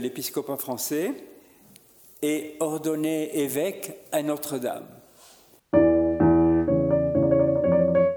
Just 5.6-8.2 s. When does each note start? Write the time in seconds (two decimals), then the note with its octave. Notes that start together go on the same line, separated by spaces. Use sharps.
5.73 E2 E3 D5
6.20 E2 E3
6.67 E2 C#3 E3 C#5
6.91 D5
7.15 E2 C#3 E3 C#5
7.23 D5
7.31 C#5
7.40 D5
7.47 C#5
7.56 D5
7.62 F2 E3 C#5
7.72 D5
7.79 C#5
7.88 D5
7.95 C#5